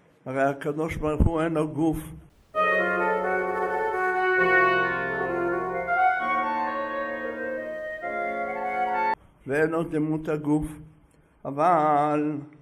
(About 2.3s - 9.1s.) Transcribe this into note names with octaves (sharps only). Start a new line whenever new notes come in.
F2 C#3 F#3 D#5
A4
F#4
F4
A4
F#4
F#4
A4
F#4
A4
F#4
F#4
C2 C3 F3 A#3 F4 F#4
F4
A4
F#4
F4
F#4
F5
F5
F#5
A2 F3 A#3 D#4 C#6
A5
C5
C#5
C#5
C5
A#4
C5
D#5
C#3 F3 A3 C#4 F4 F5
F#5
A5
F#5
A#5
A5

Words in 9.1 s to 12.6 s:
ואין לו דמות הגוף, אבל